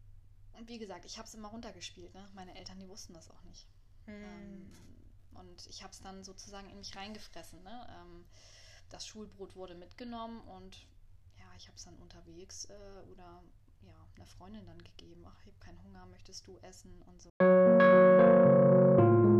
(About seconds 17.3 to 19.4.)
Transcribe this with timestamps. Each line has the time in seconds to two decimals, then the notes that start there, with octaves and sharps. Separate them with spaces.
17.40 F#3 C#5
17.66 A#3
17.80 C#5
17.93 F#3
18.18 A#3 C5
18.45 C#3
18.72 F#3
18.98 A2 F4
19.24 G#3